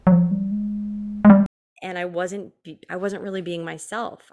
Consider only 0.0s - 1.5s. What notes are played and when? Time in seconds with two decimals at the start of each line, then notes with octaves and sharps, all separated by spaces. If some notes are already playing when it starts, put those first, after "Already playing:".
0.07 F#3
0.12 F3
0.31 G3
0.51 G#3
1.25 G#3
1.30 G3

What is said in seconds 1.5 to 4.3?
and I wasn't I wasn't really being myself.